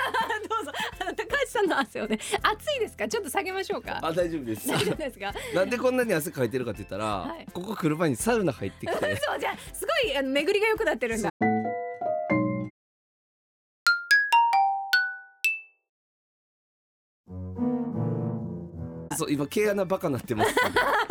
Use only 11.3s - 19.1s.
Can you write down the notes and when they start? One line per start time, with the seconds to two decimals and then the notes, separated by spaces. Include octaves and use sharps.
11.41 A2 A4 F#5 B6
11.64 B4 F5
12.01 D#5 F5
12.30 B1 G#2 C#5 C6 C7
13.87 F6
14.11 G#6
14.33 A#5
14.53 G5
14.93 F#6
15.44 E7
17.27 F#2
17.57 D#3 A#3 B3
17.93 A#2 D3 E3 A3
18.38 F2
18.77 E2 B2